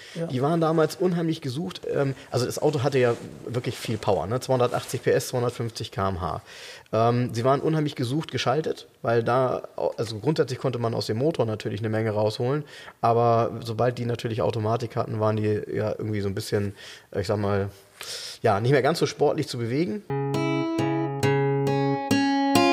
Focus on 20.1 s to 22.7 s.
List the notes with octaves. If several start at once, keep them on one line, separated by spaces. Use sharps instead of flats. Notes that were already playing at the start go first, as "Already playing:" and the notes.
Already playing: C#3
E4
C#3
C#3
C#4
C#4
F4